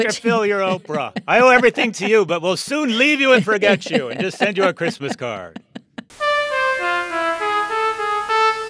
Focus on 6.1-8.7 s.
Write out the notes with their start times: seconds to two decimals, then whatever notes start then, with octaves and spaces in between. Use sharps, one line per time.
6.21 D5
6.52 C5
6.81 F4
7.11 E4
7.41 G#4
7.70 A4
7.99 G#4
8.29 A4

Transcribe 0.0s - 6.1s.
which- Phil, your Oprah. I owe everything to you, but we'll soon leave you and forget you and just send you a Christmas card.